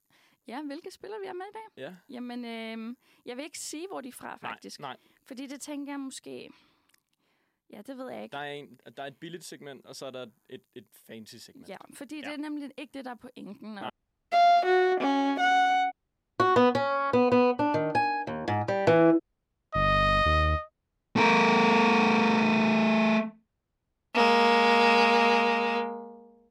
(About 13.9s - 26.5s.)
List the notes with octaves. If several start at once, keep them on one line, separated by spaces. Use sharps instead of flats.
F5
F#4
C#4
F#5
F#4
B3
C#4
B3
B3
D4
D#3
G#5
D#2
G#2
G3
E3
G1 D#5
D#2
A3 A#4
G#3 A#3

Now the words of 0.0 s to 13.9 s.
Ja, hvilke spillere vi har med i dag? Ja. Jamen, øh, jeg vil ikke sige, hvor de er fra, faktisk. Nej, nej. Fordi det tænker jeg måske... Ja, det ved jeg ikke. Der er, en, der er et billigt segment, og så er der et, et fancy segment. Ja, fordi ja. Det er nemlig ikke det, der er pointen, Nej.